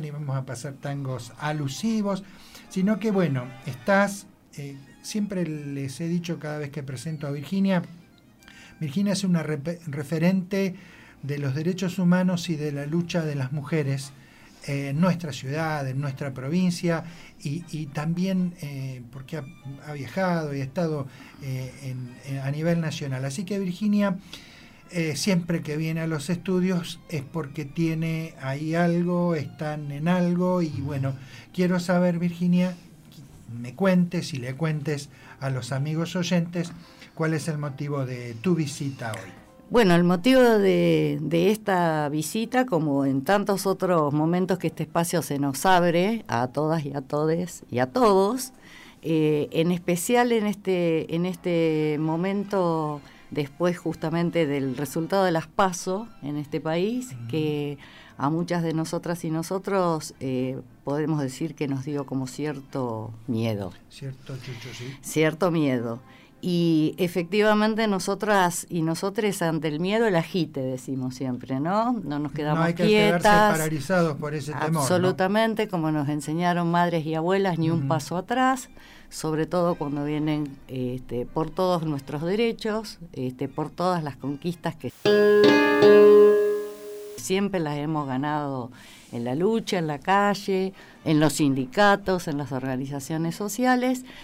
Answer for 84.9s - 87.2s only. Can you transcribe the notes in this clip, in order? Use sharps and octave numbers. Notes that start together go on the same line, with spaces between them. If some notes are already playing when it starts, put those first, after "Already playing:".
G#3
D4 G#4
G#3